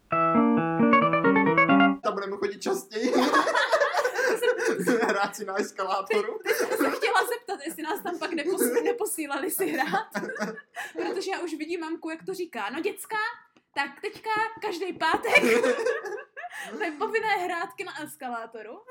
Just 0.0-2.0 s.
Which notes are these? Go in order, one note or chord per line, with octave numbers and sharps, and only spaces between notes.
E3 E5
A#3 D4
E3
A#3 D4
C#5
E3 D5
D5
G3 C#4 A#4
A4
E3 A#4
C#5
G3 C#4 F5
F5